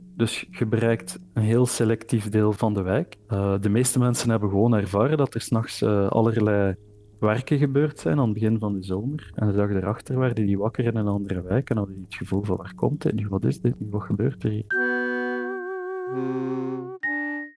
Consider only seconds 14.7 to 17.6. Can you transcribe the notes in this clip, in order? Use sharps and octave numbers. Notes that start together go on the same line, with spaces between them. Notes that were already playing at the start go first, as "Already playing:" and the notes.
B3 F#4 G6
C3
D4 G#5 A#6